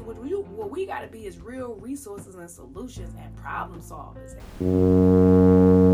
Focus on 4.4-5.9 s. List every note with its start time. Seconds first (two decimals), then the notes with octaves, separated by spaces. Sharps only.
4.61 F#2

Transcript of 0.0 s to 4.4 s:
What we, what we got to be is real resources and solutions and problem solvers.